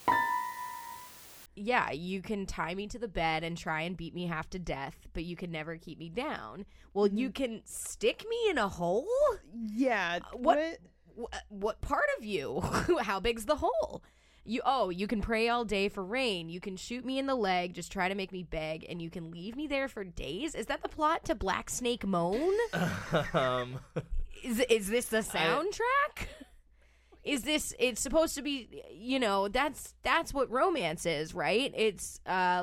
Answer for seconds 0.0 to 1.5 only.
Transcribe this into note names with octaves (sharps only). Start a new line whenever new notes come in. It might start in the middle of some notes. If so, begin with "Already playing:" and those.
A#5 B5 A6